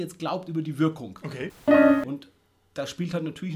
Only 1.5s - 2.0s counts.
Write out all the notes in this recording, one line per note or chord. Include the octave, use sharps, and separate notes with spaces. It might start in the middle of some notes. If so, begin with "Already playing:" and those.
C#4 D4 D#5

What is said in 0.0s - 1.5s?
jetzt glaubt über die Wirkung. Okay.